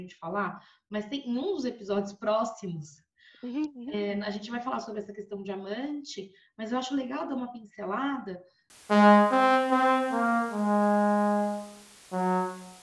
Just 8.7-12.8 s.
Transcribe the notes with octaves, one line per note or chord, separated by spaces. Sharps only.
G#3
C4
C4
A#3
G#3
F#3